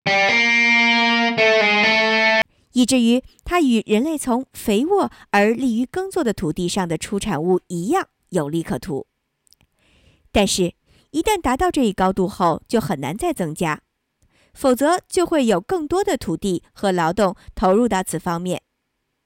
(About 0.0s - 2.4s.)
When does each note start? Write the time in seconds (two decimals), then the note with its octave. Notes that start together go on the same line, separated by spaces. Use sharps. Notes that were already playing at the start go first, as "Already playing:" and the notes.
0.07 G3
0.28 A#3
1.38 A3
1.61 G#3
1.83 A3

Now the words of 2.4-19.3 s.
以至于它与人类从肥沃而利于耕作的土地上的出产物一样有利可图。但是，一旦达到这一高度后，就很难再增加，否则就会有更多的土地和劳动投入到此方面。